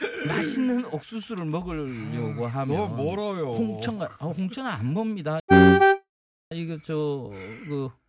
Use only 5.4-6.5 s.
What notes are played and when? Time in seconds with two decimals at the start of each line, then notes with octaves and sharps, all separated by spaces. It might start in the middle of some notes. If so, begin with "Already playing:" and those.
5.50 F#2 G4 G5
5.80 G4 G5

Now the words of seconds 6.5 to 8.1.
이거 저그